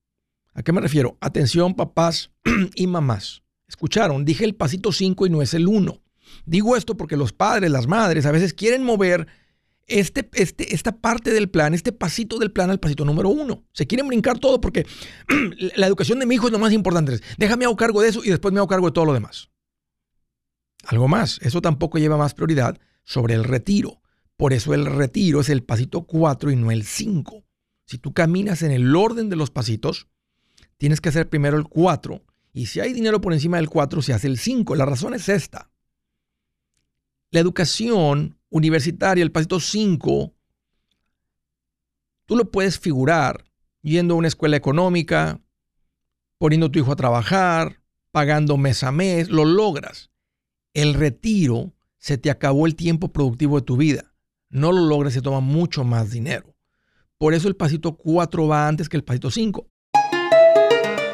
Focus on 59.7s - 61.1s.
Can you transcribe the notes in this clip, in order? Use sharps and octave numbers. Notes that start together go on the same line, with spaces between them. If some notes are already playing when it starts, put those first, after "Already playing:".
G#5
F4
E5
G#4
A#4
G#3
D5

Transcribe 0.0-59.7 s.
¿A qué me refiero? Atención, papás y mamás. Escucharon, dije el pasito 5 y no es el 1. Digo esto porque los padres, las madres, a veces quieren mover este, este, esta parte del plan, este pasito del plan al pasito número uno. Se quieren brincar todo porque la educación de mi hijo es lo más importante. Déjame hago cargo de eso y después me hago cargo de todo lo demás. Algo más, eso tampoco lleva más prioridad sobre el retiro. Por eso el retiro es el pasito 4 y no el 5. Si tú caminas en el orden de los pasitos, tienes que hacer primero el 4 y si hay dinero por encima del 4 se hace el 5. La razón es esta. La educación universitaria, el pasito 5, tú lo puedes figurar yendo a una escuela económica, poniendo a tu hijo a trabajar, pagando mes a mes, lo logras. El retiro se te acabó el tiempo productivo de tu vida. no lo logres se toma mucho más dinero. Por eso el pasito 4 va antes que el pasito 5.